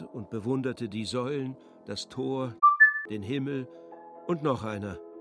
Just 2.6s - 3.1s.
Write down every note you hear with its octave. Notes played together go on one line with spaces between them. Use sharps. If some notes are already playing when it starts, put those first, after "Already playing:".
D6
A6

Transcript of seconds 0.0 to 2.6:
und bewunderte die Säulen, das Tor,